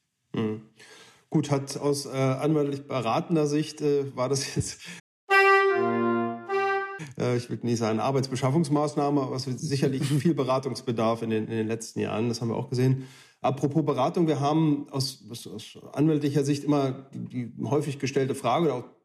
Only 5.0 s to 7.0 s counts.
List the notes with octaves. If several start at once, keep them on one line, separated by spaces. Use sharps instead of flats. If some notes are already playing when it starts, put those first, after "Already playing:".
G4
A#2 A#3 F4
G4